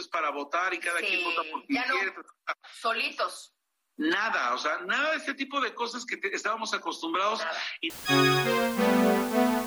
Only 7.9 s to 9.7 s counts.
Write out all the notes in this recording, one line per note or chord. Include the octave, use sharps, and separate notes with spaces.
C#3 F#4 D#6 G#6
A#3 C5
G3 A3 B3
A3 B3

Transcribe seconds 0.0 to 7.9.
es para votar y cada Sí, quien vota por quien ya no. Solitos. Nada, o sea, nada de ese tipo de cosas que te- estábamos acostumbrados y